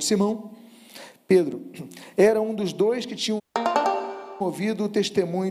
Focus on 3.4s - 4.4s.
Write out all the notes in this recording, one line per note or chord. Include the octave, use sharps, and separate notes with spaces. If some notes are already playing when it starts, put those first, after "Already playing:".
A#3
F4
D4
G4